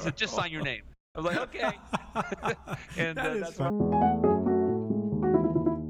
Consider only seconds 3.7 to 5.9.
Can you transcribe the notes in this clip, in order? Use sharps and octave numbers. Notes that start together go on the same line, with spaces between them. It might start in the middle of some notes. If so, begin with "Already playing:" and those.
Already playing: G#3
E2
G#5
A3 F#5
F#2 G#4
A3 F#4
A2
G#3
D#2
F#4
E3 E4
E4
D#2 E4
E4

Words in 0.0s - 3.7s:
just sign your name I was like okay and that uh, that's funny.